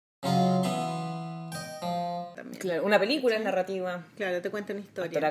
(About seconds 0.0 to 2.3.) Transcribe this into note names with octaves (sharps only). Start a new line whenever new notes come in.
C#3 F#3 F4 D#5
E3 B3 E5 C6
D#5 G5
F3